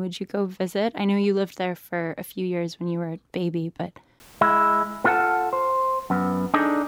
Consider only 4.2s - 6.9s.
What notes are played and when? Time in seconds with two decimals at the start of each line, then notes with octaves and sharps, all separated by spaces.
4.41 G#3 E4
5.04 B3 F4 A4 F5 F#5 A5
5.53 C5
6.10 F#2 B3
6.54 D4 D#4 G#4 A4 D5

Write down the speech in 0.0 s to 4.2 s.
Would you go visit? I know you lived there for a few years when you were a baby, but